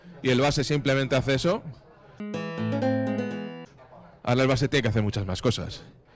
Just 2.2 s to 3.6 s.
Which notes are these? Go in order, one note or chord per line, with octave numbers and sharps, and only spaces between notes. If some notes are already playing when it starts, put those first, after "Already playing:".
Already playing: G#3
E3
A2
C#4
A2 C4
G#3
B3
E3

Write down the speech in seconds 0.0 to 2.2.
y el base simplemente hace eso.